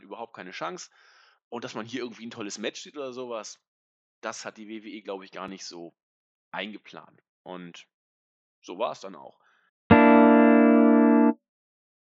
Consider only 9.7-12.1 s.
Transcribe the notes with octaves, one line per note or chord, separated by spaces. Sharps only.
A#3 D4 E4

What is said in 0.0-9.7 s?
überhaupt keine Chance. Und dass man hier irgendwie ein tolles Match sieht oder sowas, das hat die WWE, glaube ich, gar nicht so eingeplant. Und so war es dann auch.